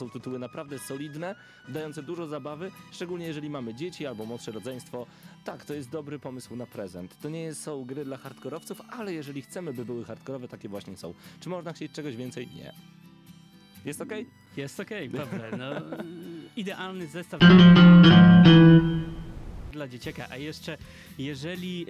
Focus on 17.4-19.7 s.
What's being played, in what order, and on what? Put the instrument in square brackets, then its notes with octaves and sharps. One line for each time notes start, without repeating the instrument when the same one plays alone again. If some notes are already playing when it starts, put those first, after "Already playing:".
[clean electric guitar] G#2 F3
F#3
F3
D#3 F3
E3
G#2 F3
D#3 E3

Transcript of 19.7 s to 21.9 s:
dla dzieciaka, a jeszcze jeżeli